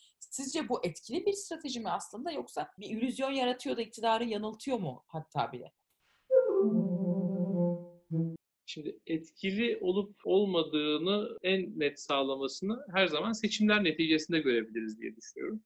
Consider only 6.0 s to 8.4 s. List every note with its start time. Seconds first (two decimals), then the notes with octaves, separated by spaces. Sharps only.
6.30 C5
6.35 A#4
6.44 A4
6.49 F4
6.53 G4
6.62 A3
6.71 F3
6.78 G3
6.86 F3
6.94 G3
7.02 F3
7.10 G3
7.18 F3
7.26 G3
7.34 F3
7.42 G3
7.51 F3
8.10 E3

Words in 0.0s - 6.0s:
Sizce bu etkili bir strateji mi aslında yoksa bir illüzyon yaratıyor da iktidarı yanıltıyor mu hatta bile?